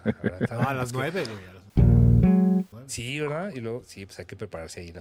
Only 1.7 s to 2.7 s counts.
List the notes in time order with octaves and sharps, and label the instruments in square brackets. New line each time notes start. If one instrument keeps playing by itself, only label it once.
[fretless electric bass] A#1 D#2 A#2
F#3 G#3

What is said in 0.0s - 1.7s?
a las 9, güey.